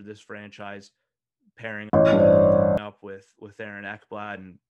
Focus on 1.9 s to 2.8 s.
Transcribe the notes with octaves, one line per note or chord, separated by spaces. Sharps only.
A1 C#5 D#5
G2
C5 D5